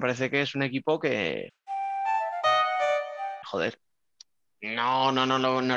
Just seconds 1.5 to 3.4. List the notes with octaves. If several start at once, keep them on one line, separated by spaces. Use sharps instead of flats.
G5
A5
E5
F5
D#5 F#5
D5
G5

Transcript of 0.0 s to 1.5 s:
parece que es un equipo que,